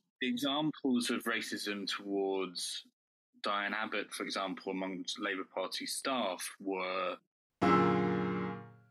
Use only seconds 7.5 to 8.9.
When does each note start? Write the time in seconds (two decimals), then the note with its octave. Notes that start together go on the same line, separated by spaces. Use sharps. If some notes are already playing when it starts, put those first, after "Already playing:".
7.62 F#2 A#2 D3 A#3 G#4 E6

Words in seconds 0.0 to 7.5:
examples of racism towards Diane Abbott, for example, amongst Labour Party staff were